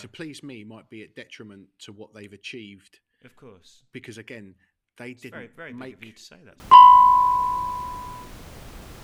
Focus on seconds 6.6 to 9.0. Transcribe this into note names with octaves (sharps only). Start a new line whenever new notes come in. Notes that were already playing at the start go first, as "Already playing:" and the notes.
B5 C6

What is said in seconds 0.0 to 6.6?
To please me might be at detriment to what they've achieved Of course, because again they didn't very very big make of you to say that.